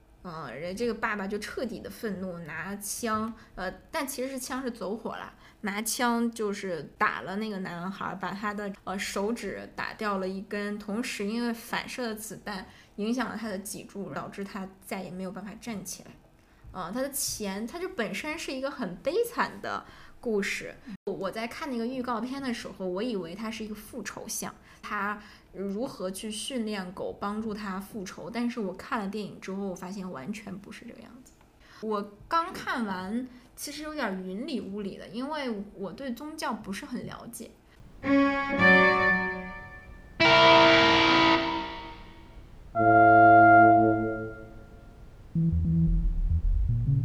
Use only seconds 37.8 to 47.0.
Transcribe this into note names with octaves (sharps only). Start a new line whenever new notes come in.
C#4
F#3 D5
E4 A#4
A2 F5
E3
E2
E3
F1
D#1
D1
E2
D#1
G1
A#2
C#3